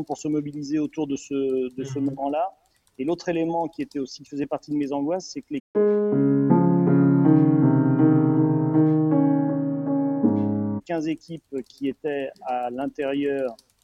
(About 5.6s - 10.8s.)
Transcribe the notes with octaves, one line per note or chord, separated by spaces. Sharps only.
G#3
C#3
F3
C#3
D#3
C3
D#3
D#3
D#3
C#4
C#4
C#4
G#2